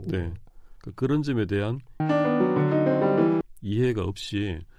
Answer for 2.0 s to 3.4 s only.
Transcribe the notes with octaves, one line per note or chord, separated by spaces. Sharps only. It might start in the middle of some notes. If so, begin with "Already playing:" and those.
Already playing: D#3
D4
B3
F#3
D3
D#4
C4
G3
E3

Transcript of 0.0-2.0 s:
네. 그 그런 점에 대한